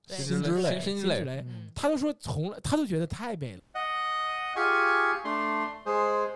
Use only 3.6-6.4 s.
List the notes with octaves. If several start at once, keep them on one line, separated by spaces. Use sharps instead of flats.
D#5 F#5
F4 G4 G#4 G#5 C#6
A3 D4 C6
G#3 G#4 C5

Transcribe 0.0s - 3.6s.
对辛芷蕾辛辛芷蕾。辛芷蕾，嗯，她都说从来，她都觉得太美了。